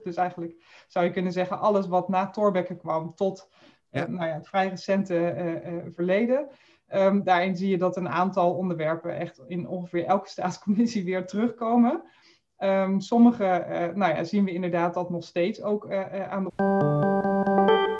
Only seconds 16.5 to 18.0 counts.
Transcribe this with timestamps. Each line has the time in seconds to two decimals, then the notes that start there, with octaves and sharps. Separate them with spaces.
16.59 G3
16.81 D3
17.03 G3
17.24 G3
17.47 G3
17.58 G4
17.68 G4 A4